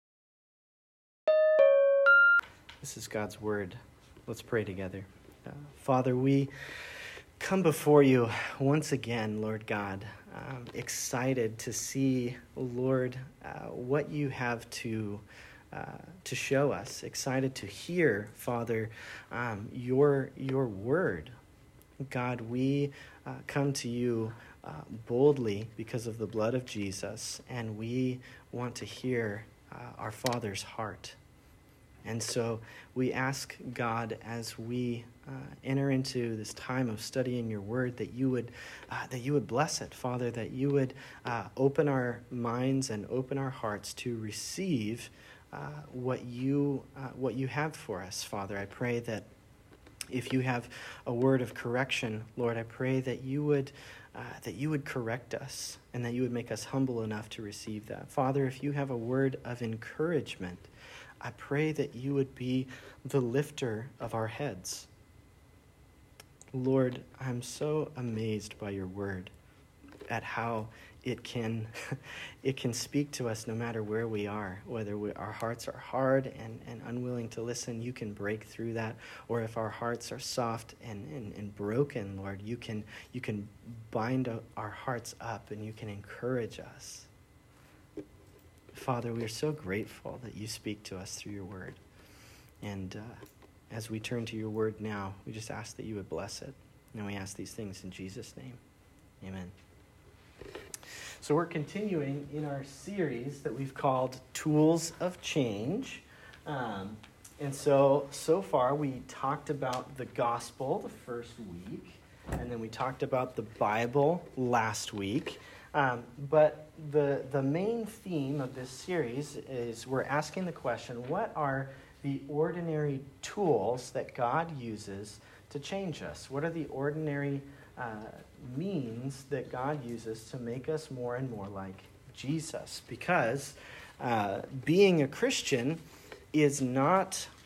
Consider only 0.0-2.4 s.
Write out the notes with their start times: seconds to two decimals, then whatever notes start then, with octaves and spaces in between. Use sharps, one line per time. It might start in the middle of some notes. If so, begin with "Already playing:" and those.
1.28 D#5
1.59 C#5
2.06 F6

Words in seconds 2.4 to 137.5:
This is God's word. Let's pray together. Uh, Father, we come before you once again, Lord God, um, excited to see, Lord, uh, what you have to uh, to show us, excited to hear, Father, um, your, your word. God, we uh, come to you uh, boldly because of the blood of Jesus, and we want to hear uh, our Father's heart. And so we ask God as we uh, enter into this time of studying your word that you would uh, that you would bless it, Father, that you would uh, open our minds and open our hearts to receive uh, what you uh, what you have for us, Father. I pray that if you have a word of correction, Lord, I pray that you would uh, that you would correct us and that you would make us humble enough to receive that. Father, if you have a word of encouragement, I pray that you would be the lifter of our heads. Lord, I'm so amazed by your word at how it can it can speak to us no matter where we are whether we, our hearts are hard and, and unwilling to listen you can break through that. Or if our hearts are soft and, and, and broken lord you can you can bind our hearts up and you can encourage us. Father we are so grateful that you speak to us through your word. And uh, as we turn to your word now we just ask that you would bless it. And we ask these things in jesus name. Amen so, we're continuing in our series that we've called Tools of Change. Um, and so, so far, we talked about the gospel the first week, and then we talked about the Bible last week. Um, but the, the main theme of this series is we're asking the question what are the ordinary tools that God uses to change us? What are the ordinary uh, means that God uses to make us more and more like Jesus. Because uh, being a Christian is not